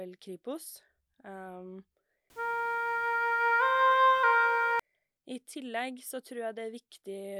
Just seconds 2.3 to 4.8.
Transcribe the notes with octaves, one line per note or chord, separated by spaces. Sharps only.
A#4
C5
A#4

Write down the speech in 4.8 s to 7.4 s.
I tillegg så tror jeg det er viktig